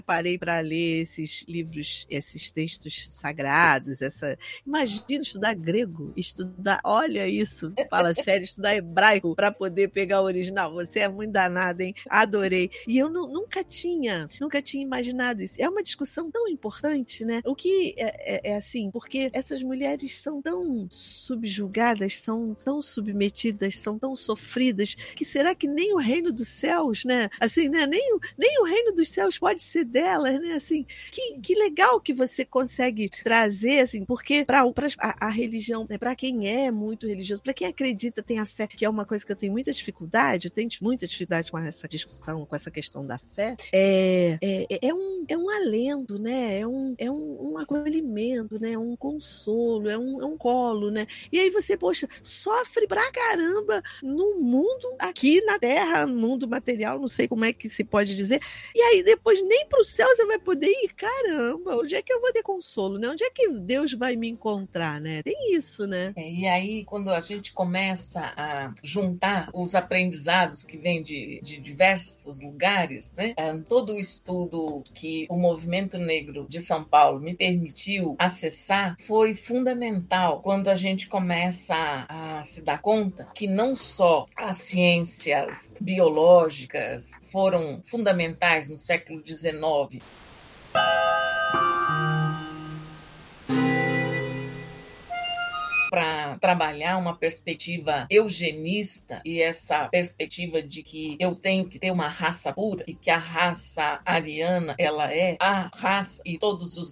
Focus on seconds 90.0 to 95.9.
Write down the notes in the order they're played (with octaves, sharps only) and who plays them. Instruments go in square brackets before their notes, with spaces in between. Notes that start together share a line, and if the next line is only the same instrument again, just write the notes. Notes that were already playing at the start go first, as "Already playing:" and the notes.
[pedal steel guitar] C5 [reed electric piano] E5 F#5 G#5 [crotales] D#6 G6 F#7
[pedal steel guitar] F4 G#5 F6 [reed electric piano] D6
[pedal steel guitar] D#3
[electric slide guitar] C3 E3 [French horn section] C4 [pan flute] G#4 [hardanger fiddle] A#4 B4
[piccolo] F5
F7
F6
D#6
D#7